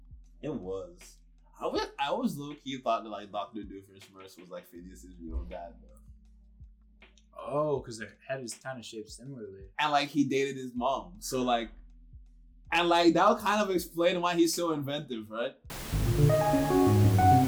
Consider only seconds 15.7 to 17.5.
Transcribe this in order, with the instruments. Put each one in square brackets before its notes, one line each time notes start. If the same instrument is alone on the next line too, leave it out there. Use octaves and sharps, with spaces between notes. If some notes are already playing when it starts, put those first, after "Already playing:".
[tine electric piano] G#1
A#2
D3
D#5
G#5
C#4
F#4
G#2
F#2
F#5
C3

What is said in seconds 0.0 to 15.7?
It was. I was I always low key thought that like Doctor Doofenshmirtz was like Phineas's real dad though, Oh, because their head is kind of shaped similarly. and like he dated his mom, so like, and like that would kind of explain why he's so inventive, right?